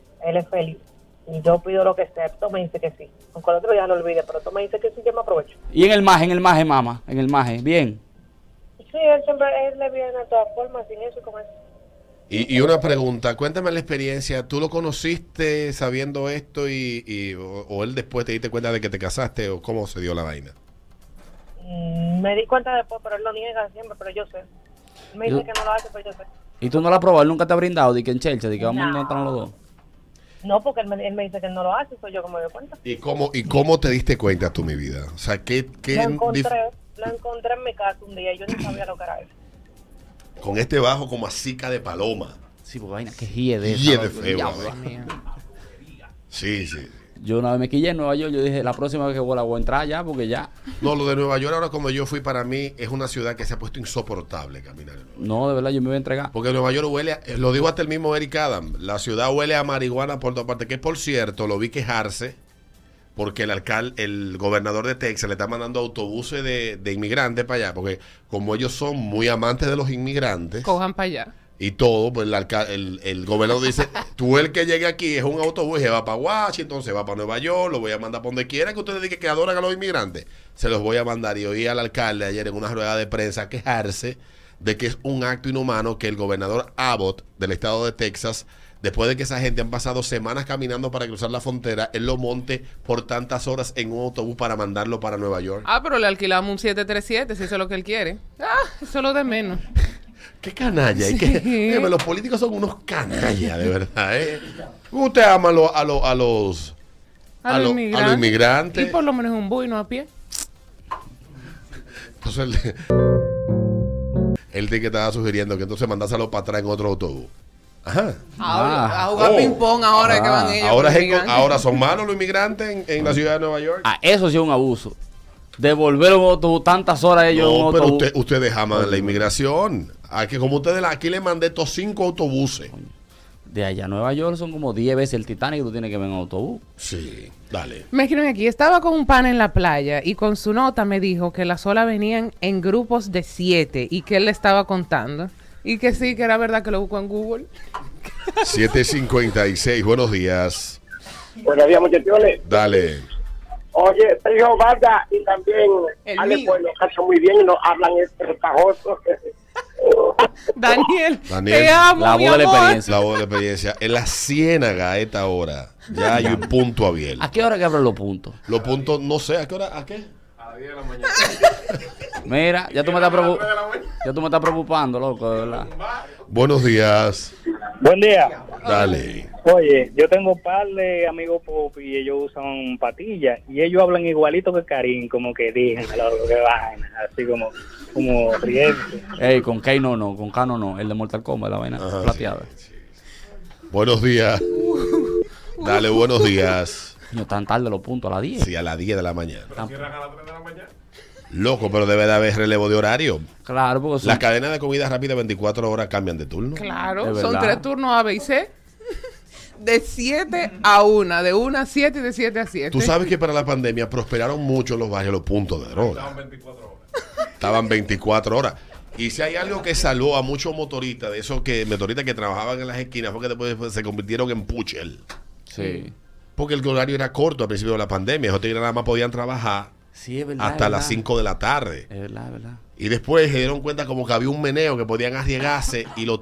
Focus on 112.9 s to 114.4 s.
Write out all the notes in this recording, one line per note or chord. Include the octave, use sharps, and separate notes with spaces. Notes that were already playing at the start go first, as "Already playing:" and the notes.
Already playing: C2 B2 F#3 A4 B4 D5
C5
A1
A2 F#3
C2
C3 F#3 A3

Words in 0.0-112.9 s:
él es feliz. Y yo pido lo que sea, tú me dice que sí. Aunque el otro día lo olvide, pero tú me dice que sí, yo me aprovecho. Y en el maje, en el maje, mamá. En el maje. Bien. Sí, él siempre, él le viene de todas formas, sin eso y con eso. Y, y una pregunta, cuéntame la experiencia. ¿Tú lo conociste sabiendo esto y, y- o, o él después te diste cuenta de que te casaste o cómo se dio la vaina? Mm, me di cuenta después, pero él lo niega siempre, pero yo sé. Él me dice Yo- que no lo hace, pero yo sé. Y tú no la has probado, él nunca te ha brindado, de que en Chelsea, de que vamos No. a entrar los dos. No, porque él me, él me dice que él no lo hace, soy yo que me doy cuenta. ¿Y cómo, ¿Y cómo te diste cuenta tú, mi vida? O sea, ¿qué, qué Lo encontré, dif- lo encontré en mi casa un día y yo no sabía lo que era eso. con este bajo como asica de paloma? Sí, porque vaina que hie de esa, de feo. Sí, sí. Yo una vez me quillé en Nueva York, yo dije, la próxima vez que vuela voy a entrar ya, porque ya. No, lo de Nueva York ahora cuando yo fui para mí es una ciudad que se ha puesto insoportable caminar. No, de verdad, yo me voy a entregar. Porque Nueva York huele, a- eh, lo dijo hasta el mismo Eric Adam, la ciudad huele a marihuana por todas partes, que por cierto lo vi quejarse porque el alcalde, el gobernador de Texas le está mandando autobuses de, de inmigrantes para allá, porque como ellos son muy amantes de los inmigrantes Cojan para allá. y todo, pues el, el, el gobernador dice, tú el que llegue aquí es un autobús y se va para Washington, se va para Nueva York, lo voy a mandar para donde quiera que ustedes digan que adoran a los inmigrantes, se los voy a mandar. Y oí al alcalde ayer en una rueda de prensa quejarse de que es un acto inhumano que el gobernador Abbott del estado de Texas, después de que esa gente han pasado semanas caminando para cruzar la frontera, él lo monte por tantas horas en un autobús para mandarlo para Nueva York. Ah, pero le alquilamos un 737, si eso es lo que él quiere. Ah, eso es lo de menos. Qué canalla. y qué- Sí. Los políticos son unos canallas, de verdad. ¿eh? Usted ama a, lo- a, lo- a los... A, A los lo- a inmigrantes. los inmigrantes. Y por lo menos un bus y no a pie. Entonces él,